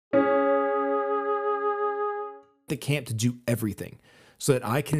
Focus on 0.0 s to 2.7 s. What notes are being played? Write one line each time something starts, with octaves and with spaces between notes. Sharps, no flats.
C#4 G#4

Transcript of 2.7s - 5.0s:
the camp to do everything so that I can